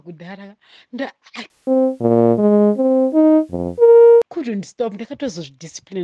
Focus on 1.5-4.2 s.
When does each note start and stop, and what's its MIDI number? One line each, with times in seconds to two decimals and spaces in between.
1.67 1.89 60
2.01 2.33 46
2.38 2.70 56
2.77 3.06 60
3.13 3.39 63
3.51 3.69 41
3.79 4.20 70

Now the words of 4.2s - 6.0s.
couldn't stop. Ndakatozozvidiscipline.